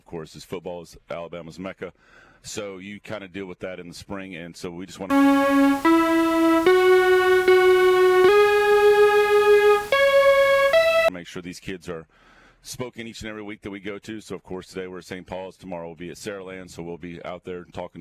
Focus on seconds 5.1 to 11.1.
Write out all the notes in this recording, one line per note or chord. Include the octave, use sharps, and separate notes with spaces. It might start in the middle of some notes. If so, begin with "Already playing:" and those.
Already playing: C#4
E4
F#4
F#4
F#4
G#4
C#5
E5